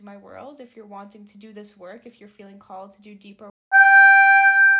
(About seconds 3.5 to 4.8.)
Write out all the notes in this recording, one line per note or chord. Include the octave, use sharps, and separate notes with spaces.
G5